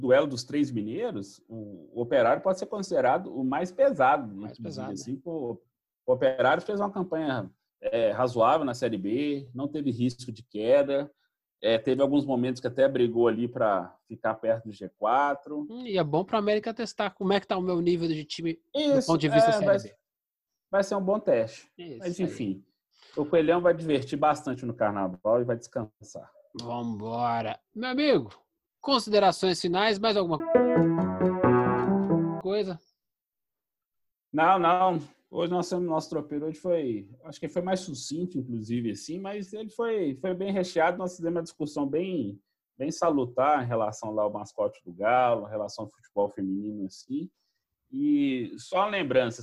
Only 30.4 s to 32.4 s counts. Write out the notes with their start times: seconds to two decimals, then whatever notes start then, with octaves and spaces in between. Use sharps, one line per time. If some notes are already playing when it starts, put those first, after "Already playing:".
Already playing: E4
30.55 B3
30.76 E3
30.98 F#2
31.21 F#3
31.44 B2
31.65 C2
31.88 G3
32.10 E3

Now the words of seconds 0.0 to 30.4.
duelo dos três mineiros, o, o Operário pode ser considerado o mais pesado. Mais inclusive, pesado, né? assim, pô, o Operário fez uma campanha é, razoável na Série B, não teve risco de queda, é, teve alguns momentos que até brigou ali para ficar perto do G4. Hum, E é bom para a América testar como é que tá o meu nível de time do Isso, ponto de vista é, Série vai, B. vai ser um bom teste. Isso Mas, aí. enfim, o Coelhão vai divertir bastante no Carnaval e vai descansar. Vambora. Meu amigo, considerações finais, mais alguma